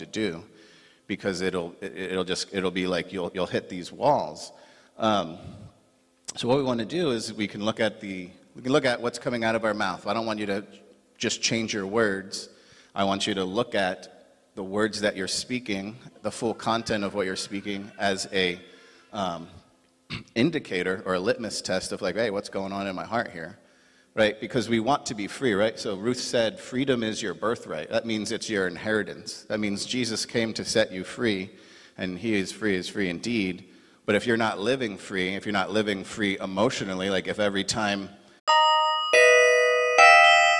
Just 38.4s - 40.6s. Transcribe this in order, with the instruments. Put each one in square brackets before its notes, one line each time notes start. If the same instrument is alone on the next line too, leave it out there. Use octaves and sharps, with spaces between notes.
[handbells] D#5 A#5 [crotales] D#6
[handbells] B4 D#5 E5 [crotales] B6 D#7
[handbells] D#5 F5 G5 [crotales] E6 B6 E7
[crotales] G7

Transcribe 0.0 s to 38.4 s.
to do, because it'll it'll just it'll be like you'll you'll hit these walls. Um, so what we want to do is we can look at the we can look at what's coming out of our mouth. I don't want you to just change your words. I want you to look at the words that you're speaking, the full content of what you're speaking, as a um, indicator or a litmus test of like, hey, what's going on in my heart here? Right? Because we want to be free, right? So Ruth said, freedom is your birthright. That means it's your inheritance. That means Jesus came to set you free, and he is free is free indeed. But if you're not living free, if you're not living free emotionally, like if every time